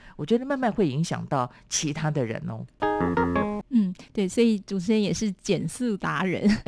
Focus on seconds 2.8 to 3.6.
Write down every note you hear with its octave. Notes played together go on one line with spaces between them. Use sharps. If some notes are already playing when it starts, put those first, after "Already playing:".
D#4 G#4
F2
F2 A#4
G#3 C#5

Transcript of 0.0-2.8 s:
我觉得慢慢会影响到其他的人哦。